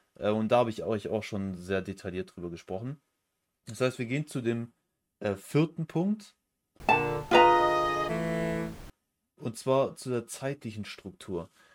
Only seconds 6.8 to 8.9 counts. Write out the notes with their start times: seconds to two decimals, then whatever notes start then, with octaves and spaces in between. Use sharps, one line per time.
6.89 A#2 D3 A5
7.31 D3 F4 G#4 B4 D#5 A#5
8.07 E3 A3